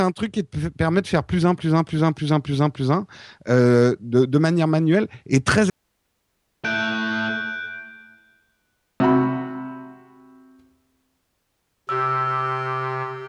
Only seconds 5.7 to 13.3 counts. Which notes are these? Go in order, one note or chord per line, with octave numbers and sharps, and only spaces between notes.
A3 E4 F#6 G6 D7
C3 F#4 B5
C3 G4 E6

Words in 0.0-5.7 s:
as un truc qui te permet de faire plus un, plus un, plus un, plus un, plus un, plus un, euh, de, de, manière manuelle et très